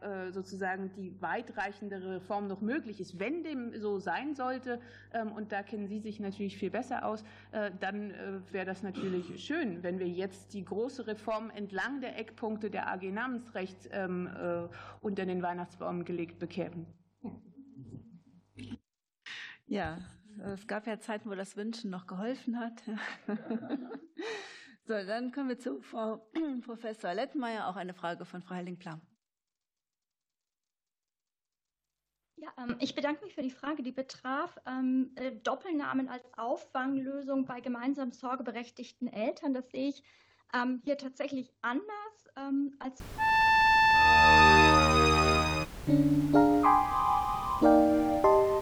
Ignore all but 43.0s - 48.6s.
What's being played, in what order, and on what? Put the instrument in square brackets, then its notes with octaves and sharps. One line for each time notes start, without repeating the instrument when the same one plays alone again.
[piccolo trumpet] A5
[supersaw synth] D#2 D#6
[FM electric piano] D3 C#4 D4
D4 G#4 F5 A#5
G5 G#5 B5 C6 D6 D#6
A#3 D#4 A#4 D5 F5 G5
G4 D#5 A5 C6